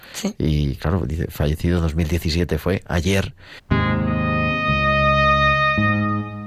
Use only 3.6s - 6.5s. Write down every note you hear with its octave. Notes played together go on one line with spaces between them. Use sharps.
D#2 G#2 C3 G#3
D#5
C#2
G#2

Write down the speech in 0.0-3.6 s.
Sí. Y claro, dice, fallecido 2017 fue ayer,